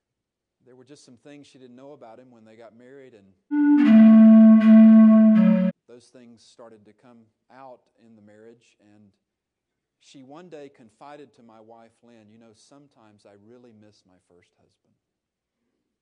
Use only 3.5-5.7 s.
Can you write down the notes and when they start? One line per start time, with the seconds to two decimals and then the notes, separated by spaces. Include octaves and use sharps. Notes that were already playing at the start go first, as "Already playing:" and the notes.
Already playing: D4
3.77 B3
3.85 A3
4.60 A3
5.35 F#3